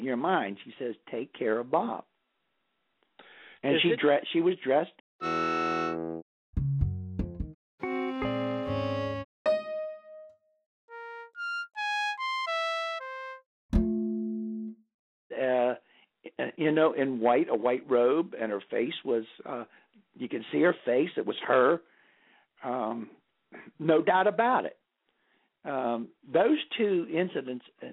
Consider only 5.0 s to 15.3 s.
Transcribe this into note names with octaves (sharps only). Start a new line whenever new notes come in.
E2 F#4 E6
C#3
F#2
F2
D#3
C4 F#4
A#2 G#3 G#4 D5
D#2 G#2 C#4
D#5
A#4
F6
G#5
C6
E5
C5
A3 F4